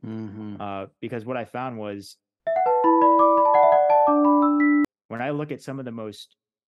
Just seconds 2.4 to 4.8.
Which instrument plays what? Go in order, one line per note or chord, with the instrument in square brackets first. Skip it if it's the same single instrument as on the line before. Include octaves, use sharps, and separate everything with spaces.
[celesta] E5
F#5
B4 A5
E4 B5
D5 B5
D5 D6
D5 B5
A5
D5 F#5
E5
D5 F#5
D5 A5
D4 D6
D4 B5
D4 E6
D4 B6